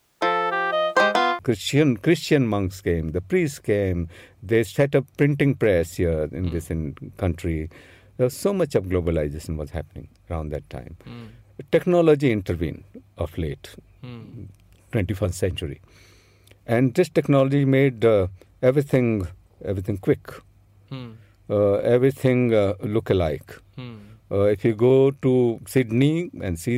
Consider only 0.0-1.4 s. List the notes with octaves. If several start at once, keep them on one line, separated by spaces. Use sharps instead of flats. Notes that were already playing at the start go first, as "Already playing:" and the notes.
F3 A4
G4
D#5
G#3 G4 C5
B3 F4